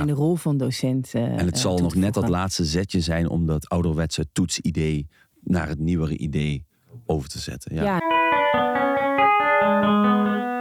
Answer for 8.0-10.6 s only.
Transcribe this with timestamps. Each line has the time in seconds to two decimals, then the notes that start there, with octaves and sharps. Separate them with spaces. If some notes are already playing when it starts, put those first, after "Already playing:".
Already playing: E4
8.11 B4
8.32 D4
8.54 B3
8.75 C#4
8.97 C#4
9.18 G#4
9.40 D4
9.61 G#3
9.83 G#3
10.04 B3
10.26 B3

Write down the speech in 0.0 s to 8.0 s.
in de rol van docent eh, en het zal nog net dat laatste zetje zijn om dat ouderwetse toetsidee naar het nieuwere idee over te zetten. Ja. Ja.